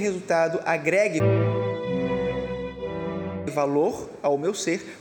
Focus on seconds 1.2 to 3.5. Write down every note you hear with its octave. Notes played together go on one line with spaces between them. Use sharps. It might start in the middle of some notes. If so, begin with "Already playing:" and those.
Already playing: A1 A2 E3 G3
B4
C2 C3 F#3
F#2 E3 G3 B4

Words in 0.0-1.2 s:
resultado agregue